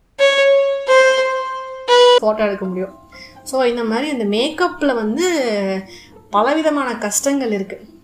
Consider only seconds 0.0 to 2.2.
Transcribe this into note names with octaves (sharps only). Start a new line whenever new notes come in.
C#5
C5
B4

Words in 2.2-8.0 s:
ஃபோட்டோ எடுக்க முடியும். ஸோ இந்த மாதிரி அந்த மேக்கப்பில் வந்து பலவிதமான கஷ்டங்கள் இருக்குது